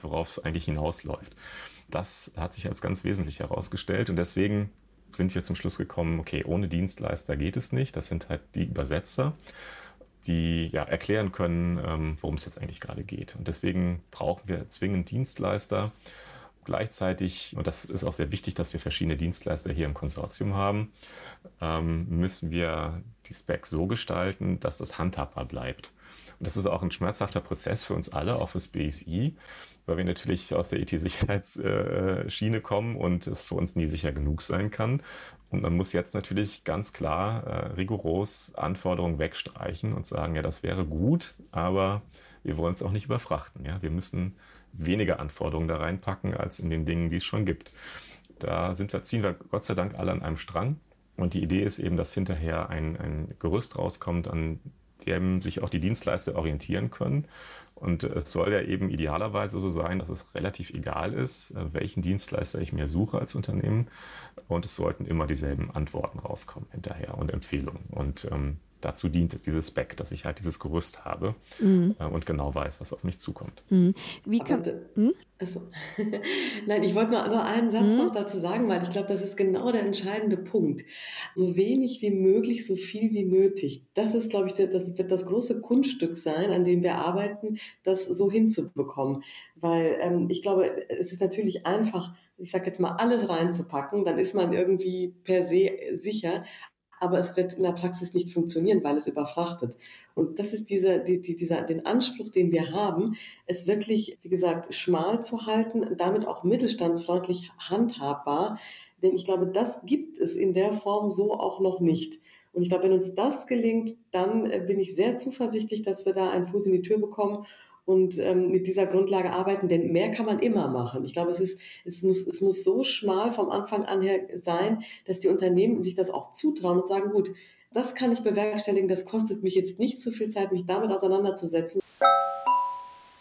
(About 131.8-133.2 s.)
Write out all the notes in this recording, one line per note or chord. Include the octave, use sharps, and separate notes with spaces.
C#5 F5 G5 E6
B5